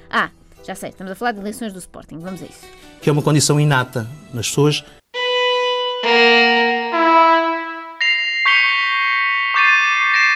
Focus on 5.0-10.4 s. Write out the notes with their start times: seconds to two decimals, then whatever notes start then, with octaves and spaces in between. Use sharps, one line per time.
5.14 B4
6.03 A#3 F#5
6.93 E4
8.01 A#6 C7 F7
8.45 C#6 G6 B6 C#7 F7 G7
9.54 C#6 D6 G6 A6 C7 D#7
10.14 A#6 C7 D7 E7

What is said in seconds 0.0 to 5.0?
Ah, já sei, estamos a falar de eleições do Sporting, vamos a isso. Que é uma condição inata. As pessoas